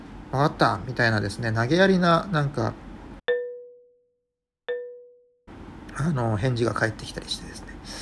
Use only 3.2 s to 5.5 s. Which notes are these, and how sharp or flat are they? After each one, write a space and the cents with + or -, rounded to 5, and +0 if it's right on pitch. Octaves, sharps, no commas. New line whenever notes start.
B4 -20
B4 -20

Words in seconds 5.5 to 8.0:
あの、返事が返ってきたりしてですね。